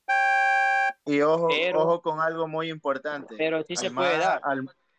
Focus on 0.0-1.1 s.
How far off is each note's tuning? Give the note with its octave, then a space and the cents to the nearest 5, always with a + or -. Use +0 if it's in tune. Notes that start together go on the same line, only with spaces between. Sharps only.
C#5 -25 G5 +0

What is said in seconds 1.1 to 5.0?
y ojo, pero- ojo con algo muy importante. pero sí se Almada- puede dar. Al-